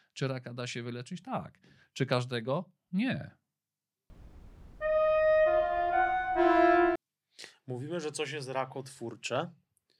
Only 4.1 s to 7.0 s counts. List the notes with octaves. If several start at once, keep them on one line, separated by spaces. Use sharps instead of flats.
D#5
F4
F#5
E4 F4